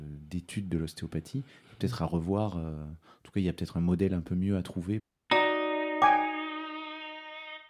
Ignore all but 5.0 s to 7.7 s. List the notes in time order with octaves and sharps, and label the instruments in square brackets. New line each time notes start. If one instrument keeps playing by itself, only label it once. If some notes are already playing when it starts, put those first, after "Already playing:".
[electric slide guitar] D#4 [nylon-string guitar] F#4 D5 [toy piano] A#5
[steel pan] G5 G#5 [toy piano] D6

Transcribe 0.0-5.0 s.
d'étude de, l'ostéopathie, peut-être à revoir. Euh, en tout cas, il y a peut-être un modèle un peu mieux à trouver